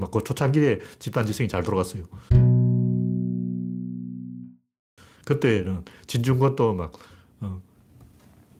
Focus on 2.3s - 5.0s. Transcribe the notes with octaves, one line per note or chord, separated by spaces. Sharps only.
B2 F#3